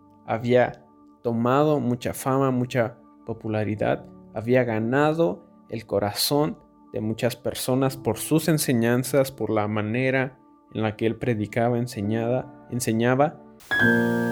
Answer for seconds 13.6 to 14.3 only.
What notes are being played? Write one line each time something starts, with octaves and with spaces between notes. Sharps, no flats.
G#6
A#2 F3 A#3 G6